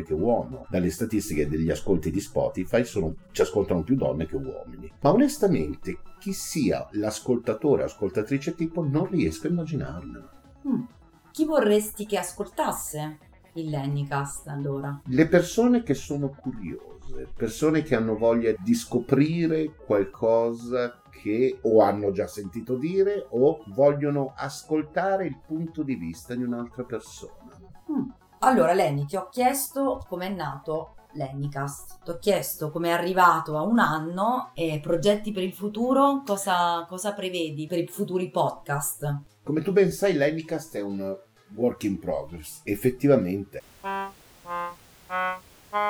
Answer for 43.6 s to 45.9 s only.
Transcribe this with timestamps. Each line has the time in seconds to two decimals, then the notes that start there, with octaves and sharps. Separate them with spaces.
43.84 G3
44.47 F3
45.11 F#3
45.74 G#3